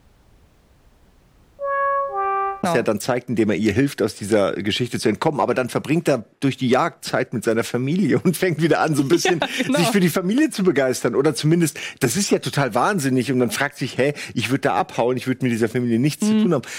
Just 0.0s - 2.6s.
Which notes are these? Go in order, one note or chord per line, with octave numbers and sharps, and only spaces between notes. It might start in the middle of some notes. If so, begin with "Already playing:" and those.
C#5
G4